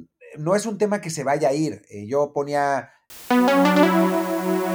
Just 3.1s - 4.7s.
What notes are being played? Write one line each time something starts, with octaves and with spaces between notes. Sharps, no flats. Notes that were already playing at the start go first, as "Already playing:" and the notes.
F#3 B3
C#4
D4
D4
E4
F#3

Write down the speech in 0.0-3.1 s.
no es un tema que se vaya a ir. Eh, yo ponía